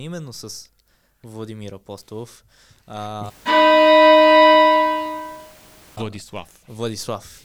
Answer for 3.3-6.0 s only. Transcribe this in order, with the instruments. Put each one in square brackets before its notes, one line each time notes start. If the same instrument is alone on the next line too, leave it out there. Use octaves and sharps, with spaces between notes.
[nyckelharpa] D#4 B5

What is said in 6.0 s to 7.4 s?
Владислав. Владислав,